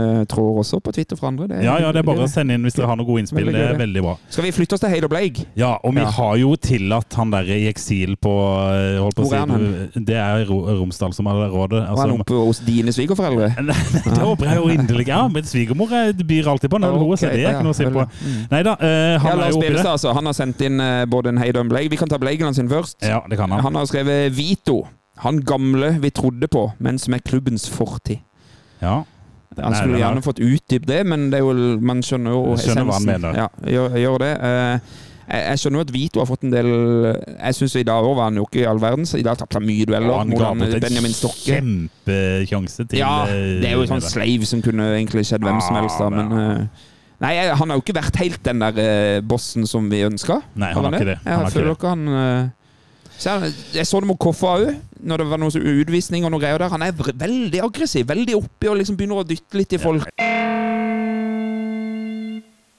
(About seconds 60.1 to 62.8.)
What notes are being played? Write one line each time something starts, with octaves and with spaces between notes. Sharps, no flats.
A3 F5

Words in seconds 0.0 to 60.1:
tråder også på Twitter fra andre. Det Ja, ja, det er bare å sende inn hvis dere har noen gode innspill. Veldig Det er veldig bra. Skal vi flytte oss til og Bleik? Ja, og vi Ja. har jo tillatt han der i eksil på på Hvor er han? Det er Ro- Romsdal som har rådet. Var han Altså, oppe hos dine svigerforeldre? Nei, det håper jeg jo inderlig. Ja, men svigermor byr alltid på den. Ok, Okay, det er ikke noe å si på. mm. Nei da, han Ja, han er jo oppi det. Altså. Han har sendt inn både en Heid og en Blake. Vi kan ta Blakeland sin først. Ja, det kan han. Han har skrevet Vito. Han gamle vi trodde på, men som er klubbens fortid. Ja. Han skulle er- gjerne fått utdypt det, men det jo, man skjønner jo Skjønner hva han mener. Ja, gjør, gjør det. Eh, jeg, jeg skjønner jo at Vito har fått en del Jeg syns i dag òg var han jo ikke i all verden. Så I dag tapte han mye dueller Og han ga bort en kjempekjanse til Ja, eh, det er jo sånn slave som kunne egentlig skjedd hvem som helst, da, men ja. eh, Nei, han har jo ikke vært helt den der eh, bossen som vi ønska. Nei, han har ikke det. Han Jeg føler ikke han eh, jeg, jeg så det mot Koffa òg, når det var noe utvisning og noe greier der. Han er veldig aggressiv, veldig oppi og liksom begynner å dytte litt i folk.